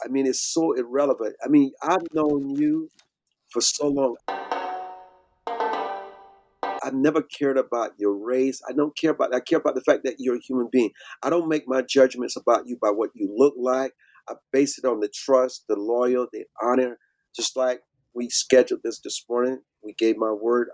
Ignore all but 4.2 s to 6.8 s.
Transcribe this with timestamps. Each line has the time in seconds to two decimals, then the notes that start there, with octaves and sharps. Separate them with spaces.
4.28 G3
4.52 F#3
5.47 A#3
5.60 A3
5.73 G3
6.63 G3